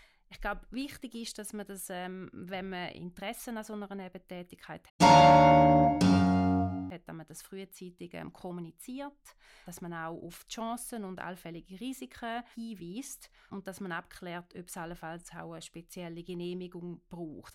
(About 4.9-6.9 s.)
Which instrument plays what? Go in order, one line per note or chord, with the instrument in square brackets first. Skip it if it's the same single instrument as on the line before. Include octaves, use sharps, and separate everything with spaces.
[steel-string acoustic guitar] D#2 D4 C#5 F5 A#5
F#2 F5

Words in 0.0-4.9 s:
Ich glaube, wichtig ist, dass man das, ähm, wenn man Interessen an so einer Nebentätigkeit